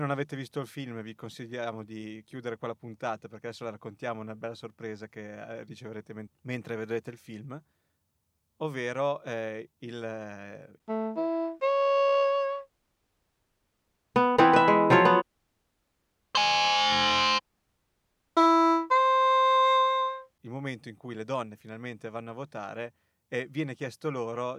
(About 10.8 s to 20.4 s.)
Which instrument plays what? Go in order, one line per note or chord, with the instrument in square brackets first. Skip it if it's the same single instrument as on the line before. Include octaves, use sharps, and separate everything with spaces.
[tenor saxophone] A3
E4
C#5
[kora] B3
E3 B3 C4 E4
B4 E5
G#3
F3 F#3 F4 C#5
B3
[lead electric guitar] C5 G#5
[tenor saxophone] E4
C5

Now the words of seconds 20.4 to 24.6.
il, momento in cui le donne finalmente vanno a votare e viene chiesto loro